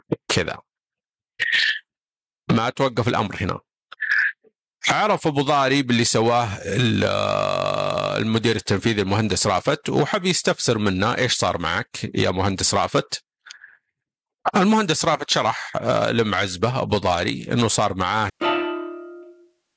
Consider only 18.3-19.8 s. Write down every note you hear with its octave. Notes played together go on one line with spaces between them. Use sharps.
D#4 F4 D5 E5 A5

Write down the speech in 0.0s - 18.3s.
كذا. ما توقف الأمر هنا. عرف أبو ضاري باللي سواه المدير التنفيذي المهندس رافت وحب يستفسر منه إيش صار معك يا مهندس رافت؟ المهندس رافت شرح آه، لمعزبه أبو ضاري إنه صار معاه